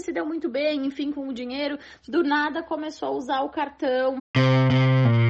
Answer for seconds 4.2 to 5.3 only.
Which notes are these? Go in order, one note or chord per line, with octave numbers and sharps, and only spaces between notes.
C3
C3
A#2